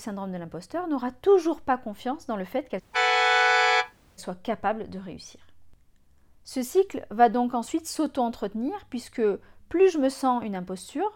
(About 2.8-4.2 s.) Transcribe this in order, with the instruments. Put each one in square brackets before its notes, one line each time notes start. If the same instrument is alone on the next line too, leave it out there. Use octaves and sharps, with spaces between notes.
[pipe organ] A4 B4 F#5 G#5 D6